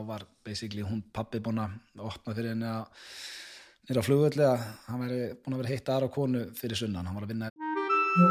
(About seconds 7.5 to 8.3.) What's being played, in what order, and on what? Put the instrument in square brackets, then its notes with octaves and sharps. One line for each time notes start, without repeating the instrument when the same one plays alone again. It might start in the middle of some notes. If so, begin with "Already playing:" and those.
[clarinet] D#4
G4
E6
[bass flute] F3